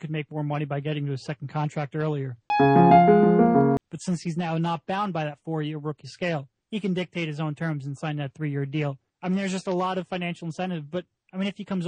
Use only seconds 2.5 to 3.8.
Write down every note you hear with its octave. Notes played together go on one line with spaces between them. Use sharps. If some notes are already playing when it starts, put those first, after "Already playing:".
Already playing: G#5
C#3
F3
F3 F5
G#3
F3
A#3
C#3